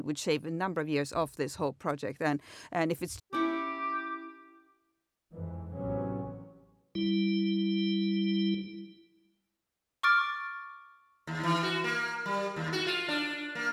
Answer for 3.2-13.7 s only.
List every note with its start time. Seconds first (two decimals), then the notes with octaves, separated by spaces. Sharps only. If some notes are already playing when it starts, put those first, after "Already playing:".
3.33 C#4 E4 G4 C#6 D6
5.33 F2 G#2 E3
5.72 A1 A2 C3 F#3 B3 C#4
6.95 G3 E4
10.03 C#6 D6 F6 A6 D7
11.27 D#2
11.43 E3
11.63 F#4
11.84 A#3
12.26 G3
12.56 D#2
12.73 F#4
12.87 F4
13.08 D4
13.55 A#3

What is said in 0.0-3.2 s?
It would shave a number of years off this whole project, and and if it's